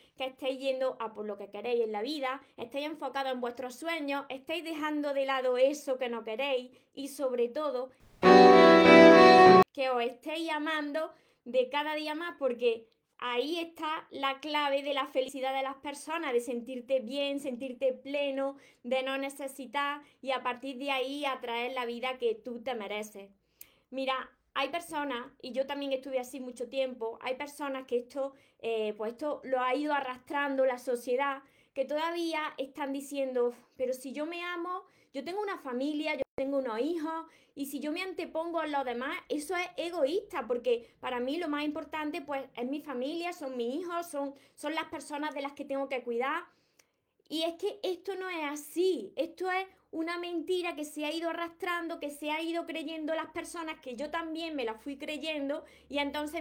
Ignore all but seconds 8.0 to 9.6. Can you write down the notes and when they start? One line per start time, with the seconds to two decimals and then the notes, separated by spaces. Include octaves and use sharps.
8.23 F#3 B3 D4 F#4 G4
8.54 E4
8.85 F#3 B3 D4 E4 G4
9.15 F#4
9.46 C3 F#3 A3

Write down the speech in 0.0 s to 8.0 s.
que estéis yendo a por lo que queréis en la vida, estéis enfocados en vuestros sueños, estéis dejando de lado eso que no queréis y sobre todo